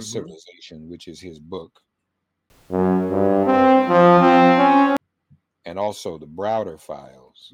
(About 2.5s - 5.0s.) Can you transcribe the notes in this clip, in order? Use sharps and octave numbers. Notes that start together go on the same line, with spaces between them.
F#2
G2
C4
F3
C4
C#4